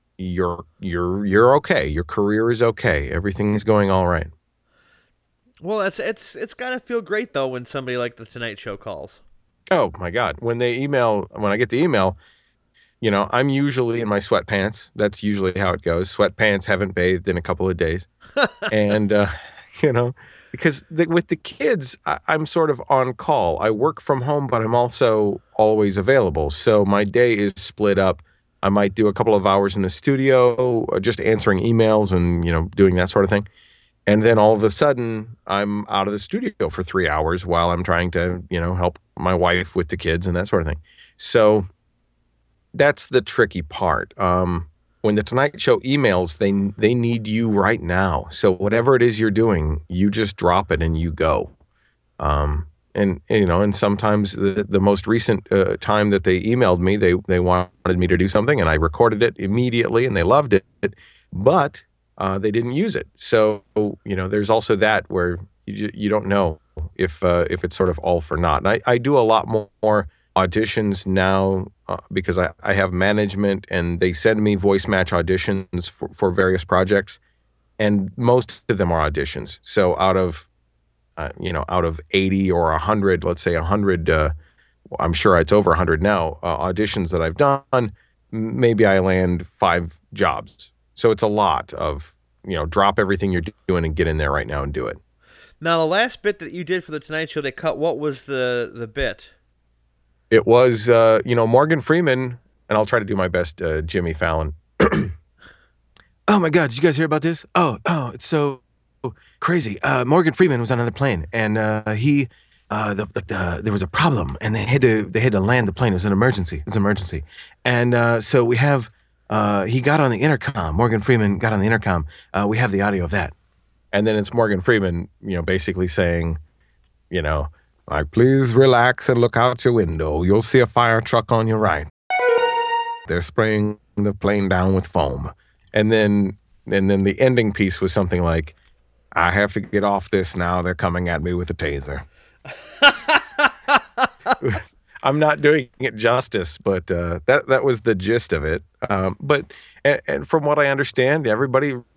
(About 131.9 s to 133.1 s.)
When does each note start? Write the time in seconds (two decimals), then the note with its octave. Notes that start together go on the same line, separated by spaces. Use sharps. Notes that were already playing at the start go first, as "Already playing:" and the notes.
132.10 F#5
132.19 B4
132.28 A#4
132.38 A#5